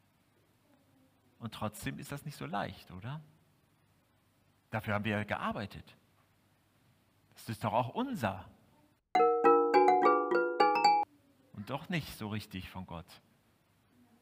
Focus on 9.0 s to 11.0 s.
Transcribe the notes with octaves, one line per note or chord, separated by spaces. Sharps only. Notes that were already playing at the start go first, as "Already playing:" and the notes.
D#4 A#4 F#5
D4 F4 A#4
D4 F#4 B4 G#5
F#5
D4 F4 G#4 B4
F4 B4
D#4 G#4 B4 G#5
A#5
G#5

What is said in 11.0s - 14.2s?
und doch nicht so richtig von Gott.